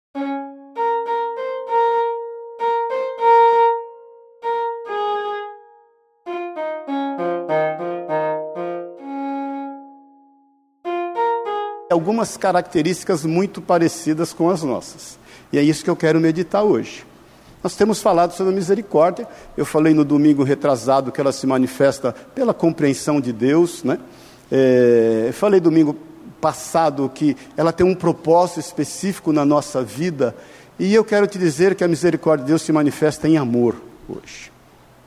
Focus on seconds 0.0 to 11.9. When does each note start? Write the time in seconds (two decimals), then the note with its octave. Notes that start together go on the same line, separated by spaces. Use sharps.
0.15 C#4
0.76 A#4
1.06 A#4
1.37 C5
1.68 A#4
2.60 A#4
2.90 C5
3.20 A#4
4.43 A#4
4.88 G#4
6.26 F4
6.56 D#4
6.88 C#4
7.18 F3
7.49 D#3
7.79 F3
8.09 D#3
8.56 F3
9.02 C#4
10.85 F4
11.15 A#4
11.45 G#4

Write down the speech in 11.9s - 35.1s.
algumas características muito parecidas com as nossas. E é isso que eu quero meditar hoje. Nós temos falado sobre a misericórdia. Eu falei no domingo retrasado que ela se manifesta pela compreensão de Deus, né? É, falei domingo passado que ela tem um propósito específico na nossa vida e eu quero te dizer que a misericórdia de Deus se manifesta em amor hoje.